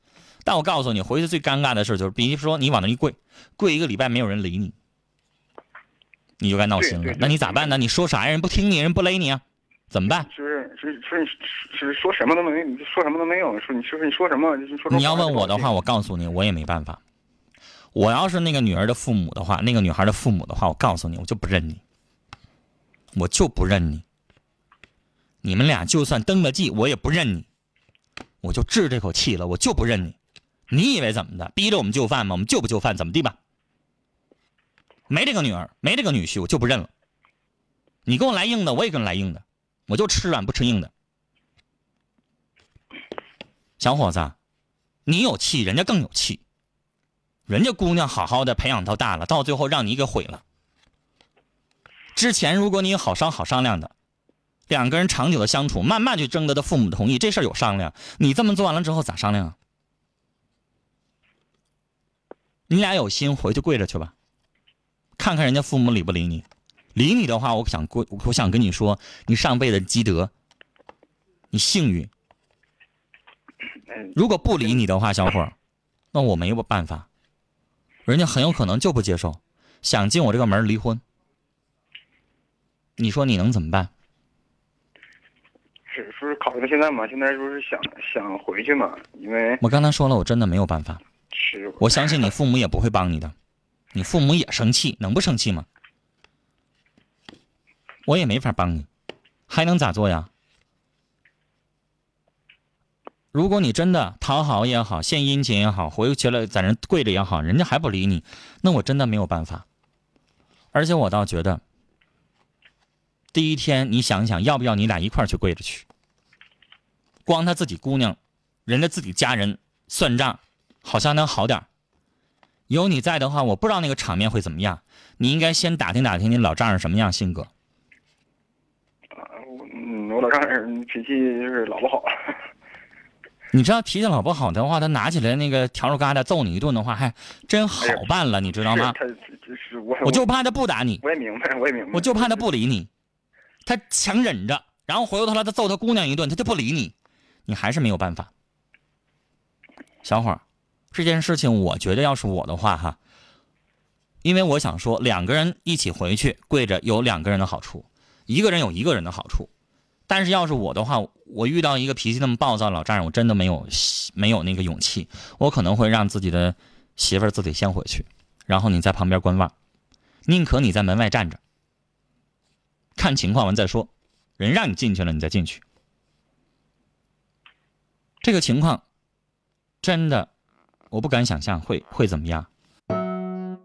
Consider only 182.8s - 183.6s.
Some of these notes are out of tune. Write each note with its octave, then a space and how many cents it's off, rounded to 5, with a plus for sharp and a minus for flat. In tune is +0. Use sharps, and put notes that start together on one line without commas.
F#3 +0 E5 -20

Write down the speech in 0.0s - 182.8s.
但我告诉你，回去最尴尬的事就是，比如说你往那一跪，跪一个礼拜没有人理你，你就该闹心了。那你咋办呢？你说啥呀？人不听你，人不勒你啊？怎么办？就是是是是说什么都没，你说什么都没有。说你说你说什么？你说你要问我的话，我告诉你，我也没办法。我要是那个女儿的父母的话，那个女孩的父母的话，我告诉你，我就不认你，我就不认你。你们俩就算登了记，我也不认你，我就治这口气了，我就不认你。你以为怎么的？逼着我们就范吗？我们就不就范，怎么地吧？没这个女儿，没这个女婿，我就不认了。你跟我来硬的，我也跟你来硬的，我就吃软不吃硬的。小伙子，你有气，人家更有气。人家姑娘好好的培养到大了，到最后让你给毁了。之前如果你好商好商量的，两个人长久的相处，慢慢去征得的父母同意，这事儿有商量。你这么做完了之后咋商量啊？你俩有心回去跪着去吧，看看人家父母理不理你。理你的话，我想过，我想跟你说，你上辈子积德，你幸运。嗯如果不理你的话，小伙儿，那我没有办法，人家很有可能就不接受，想进我这个门儿离婚。你说你能怎么办？是说是考虑到现在嘛，现在就是想想回去嘛，因为我刚才说了，我真的没有办法。是我相信你父母也不会帮你的，你父母也生气，能不生气吗？我也没法帮你，还能咋做呀？如果你真的讨好也好，献殷勤也好，回去了在人跪着也好，人家还不理你，那我真的没有办法。而且我倒觉得，第一天你想想，要不要你俩一块去跪着去？光他自己姑娘，人家自己家人算账，好像能好点有你在的话，我不知道那个场面会怎么样。你应该先打听打听你老丈人什么样性格。嗯，我老丈人脾气就是老不好，你知道脾气老不好的话，他拿起来那个笤帚疙瘩揍你一顿的话，还真好办了，你知道吗？他就是我，我就怕他不打你，我也明白，我也明白，我就怕他不理你，他强忍着，然后回过头来他揍他姑娘一顿，他就不理你，你还是没有办法。小伙儿，这件事情我觉得要是我的话哈，因为我想说两个人一起回去跪着有两个人的好处，一个人有一个人的好处。但是要是我的话，我遇到一个脾气那么暴躁老丈人，我真的没有没有那个勇气，我可能会让自己的媳妇儿自己先回去，然后你在旁边观望，宁可你在门外站着，看情况完再说，人让你进去了，你再进去。这个情况真的我不敢想象会会怎么样，